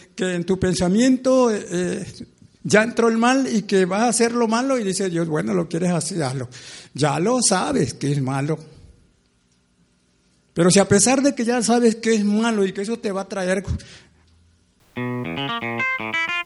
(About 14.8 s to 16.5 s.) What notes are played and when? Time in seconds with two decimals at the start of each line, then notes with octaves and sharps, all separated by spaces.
14.97 B2
15.25 E2
15.37 C#3
15.49 A#3
15.62 A#2
15.80 C5
16.00 A2
16.14 E4
16.29 F4